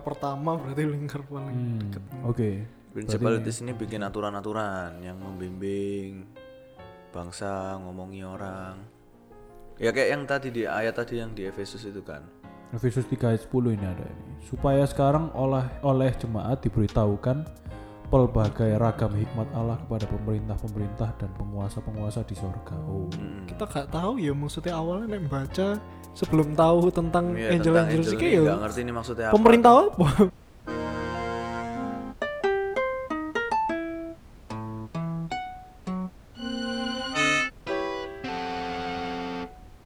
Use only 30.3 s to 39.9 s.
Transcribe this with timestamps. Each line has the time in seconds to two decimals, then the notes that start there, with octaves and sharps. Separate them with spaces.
30.67 E2 A#2 D#4 A#4 C5 G6
31.14 F5
31.75 G#3 C4
32.22 D5
32.44 G4
32.76 C5
33.10 D#4
33.35 A#4
33.51 A5
33.69 E4
34.50 A2
34.95 E3
35.31 F#5
35.87 F#3
36.38 A#3 C4 F#6
37.15 D3 A4 D#5
37.67 E4 G4 B4 C#5
38.24 C4 A4 F#5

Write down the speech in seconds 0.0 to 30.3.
pertama berarti lingkar paling Hmm, dekat. Oke. Principalities ini bikin aturan-aturan yang membimbing bangsa, ngomongi orang. Ya kayak yang tadi di ayat tadi yang di Efesus itu kan. Efesus 3 ayat 10 ini ada ini. Supaya sekarang oleh oleh jemaat diberitahukan pelbagai ragam hikmat Allah kepada pemerintah-pemerintah dan penguasa-penguasa di sorga. Oh. Kita gak tahu ya maksudnya awalnya nek baca sebelum tahu tentang Iya, angel-angel tentang sih angel ya. nggak ngerti ini maksudnya apa. Pemerintah apa?